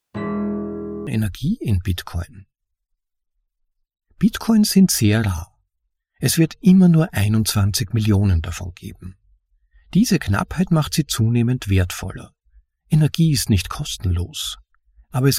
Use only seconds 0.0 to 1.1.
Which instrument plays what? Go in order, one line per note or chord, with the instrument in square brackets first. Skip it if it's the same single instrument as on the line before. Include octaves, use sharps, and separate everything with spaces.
[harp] E1 E3 B6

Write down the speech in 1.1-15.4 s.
Energie in Bitcoin? Bitcoins sind sehr rar. Es wird immer nur 21 Millionen davon geben. Diese Knappheit macht sie zunehmend wertvoller. Energie ist nicht kostenlos. Aber es